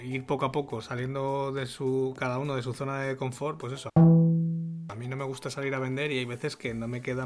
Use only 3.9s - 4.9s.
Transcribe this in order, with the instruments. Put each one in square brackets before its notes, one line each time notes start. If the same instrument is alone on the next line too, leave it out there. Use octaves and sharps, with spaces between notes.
[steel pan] E3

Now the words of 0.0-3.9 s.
Ir poco a poco, saliendo de su. cada uno de su zona de confort, pues eso.